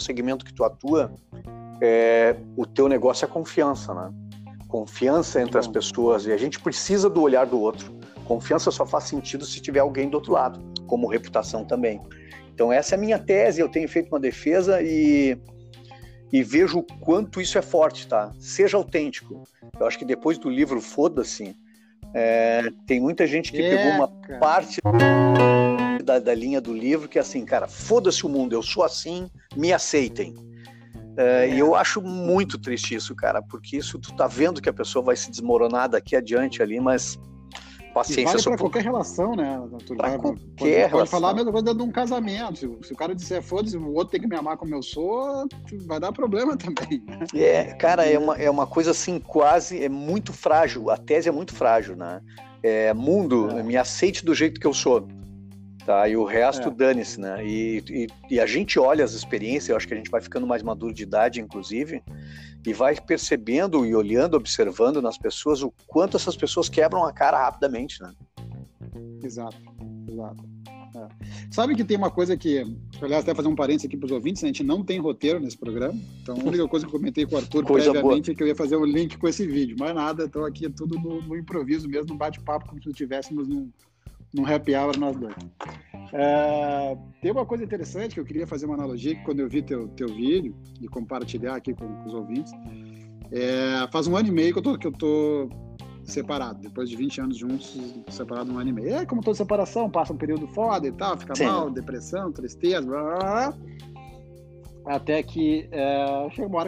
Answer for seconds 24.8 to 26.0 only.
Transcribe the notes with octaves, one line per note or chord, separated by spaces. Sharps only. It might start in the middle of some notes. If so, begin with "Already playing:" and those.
G#2
A#2
B2 C#4 C#5
C#5
B3 B4
B3 B4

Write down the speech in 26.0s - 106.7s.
da, da linha do livro que é assim, cara, foda-se o mundo, eu sou assim, me aceitem. É, e eu acho muito triste isso, cara, porque isso tu tá vendo que a pessoa vai se desmoronar daqui adiante ali, mas paciência. E vale para qualquer relação, né? Pra qualquer pode, relação. pode falar a mesma coisa de um casamento. Se, se o cara disser foda-se, o outro tem que me amar como eu sou, vai dar problema também. Né? É, cara, é uma, é uma coisa assim, quase, é muito frágil. A tese é muito frágil, né? É, mundo, é. me aceite do jeito que eu sou tá? E o resto é. dane-se, né? E, e, e, a gente olha as experiências, eu acho que a gente vai ficando mais maduro de idade, inclusive, e vai percebendo e olhando, observando nas pessoas o quanto essas pessoas quebram a cara rapidamente, né? Exato, exato. É. Sabe que tem uma coisa que, aliás, até fazer um parênteses aqui para os ouvintes, né? a gente não tem roteiro nesse programa, então a única coisa que eu comentei com o Arthur coisa previamente boa. é que eu ia fazer um link com esse vídeo, mais nada, então aqui é tudo no, no improviso mesmo, no bate-papo, como se estivéssemos num, num happy hour nós dois. É, tem uma coisa interessante que eu queria fazer uma analogia que quando eu vi teu, teu vídeo e compartilhar aqui com, com os ouvintes. É, faz um ano e meio que eu tô, que eu tô separado, depois de 20 anos juntos, separado um ano e meio. É como toda separação, passa um período foda e tal, fica Sim. mal, depressão, tristeza, blá, blá, blá. Até que é, chega uma hora